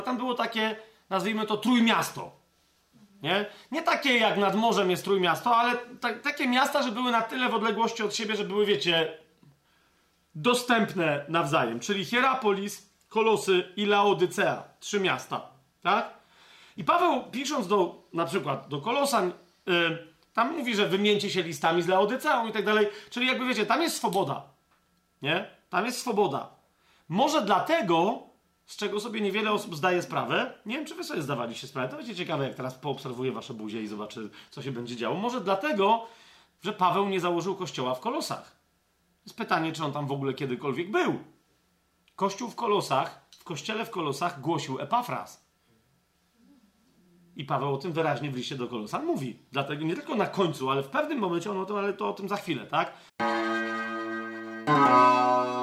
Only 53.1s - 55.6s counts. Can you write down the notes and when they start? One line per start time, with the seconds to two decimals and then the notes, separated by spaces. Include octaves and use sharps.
53.20 A2
54.67 D3
54.75 C#3
54.85 B2